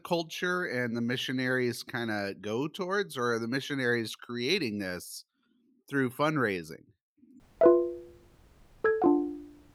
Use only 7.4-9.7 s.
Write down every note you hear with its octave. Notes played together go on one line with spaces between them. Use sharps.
F4 B4 E5
A4 E6 G#6
D4 F4 F#5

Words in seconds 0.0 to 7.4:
culture and the missionaries kind of go towards, or are the missionaries creating this through fundraising?